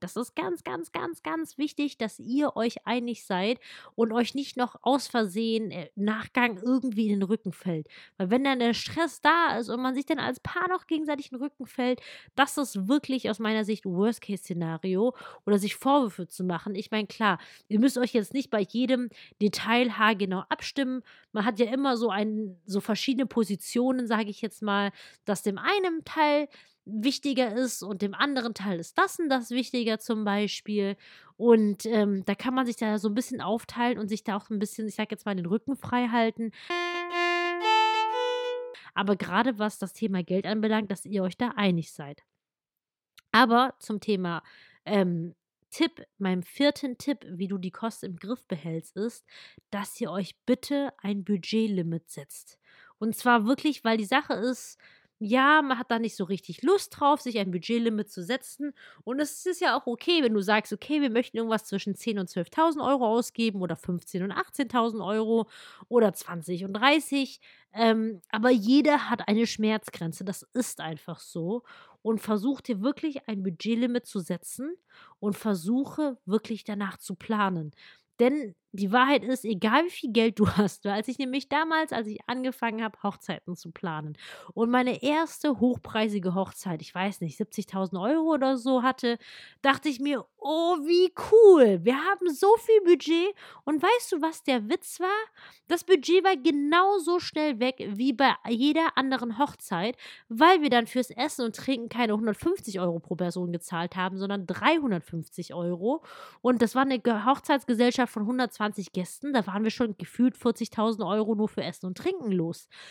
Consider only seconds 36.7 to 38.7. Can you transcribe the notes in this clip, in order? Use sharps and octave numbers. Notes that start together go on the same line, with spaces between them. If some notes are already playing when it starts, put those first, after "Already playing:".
Already playing: F4
F4
A4
B4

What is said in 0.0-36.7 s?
Das ist ganz, ganz, ganz, ganz wichtig, dass ihr euch einig seid und euch nicht noch aus Versehen im Nachgang irgendwie in den Rücken fällt. Weil wenn dann der Stress da ist und man sich dann als Paar noch gegenseitig in den Rücken fällt, das ist wirklich aus meiner Sicht Worst-Case-Szenario oder sich Vorwürfe Vorwürfe zu machen. Ich meine, klar, ihr müsst euch jetzt nicht bei jedem Detail haargenau abstimmen. Man hat ja immer so ein, so verschiedene Positionen, sage ich jetzt mal, dass dem einen Teil wichtiger ist und dem anderen Teil ist das und das wichtiger zum Beispiel. Und ähm, da kann man sich da so ein bisschen aufteilen und sich da auch ein bisschen, ich sage jetzt mal, den Rücken frei halten.